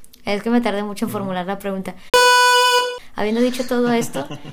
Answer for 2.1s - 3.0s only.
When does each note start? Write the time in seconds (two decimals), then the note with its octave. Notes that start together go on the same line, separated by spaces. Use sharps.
2.14 B4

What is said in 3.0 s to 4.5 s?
Habiendo dicho todo esto